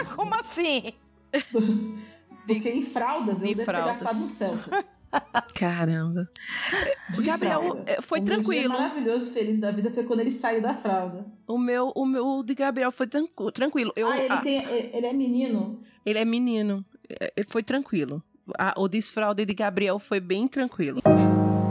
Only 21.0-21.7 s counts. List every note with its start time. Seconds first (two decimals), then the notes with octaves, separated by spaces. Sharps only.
21.05 G#2 D#3 F#3 D#5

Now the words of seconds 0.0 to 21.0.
como assim? Porque em fraldas eu devo fraldas. ter gastado um Celta. Caramba. De Gabriel fralda. é, foi o tranquilo. Meu dia maravilhoso, feliz da vida foi quando ele saiu da fralda. O meu, o meu de Gabriel foi tranquilo. Eu, ah, ele, ah, tem, ele é menino? Ele é menino. É, foi tranquilo. o desfraude de Gabriel foi bem tranquilo.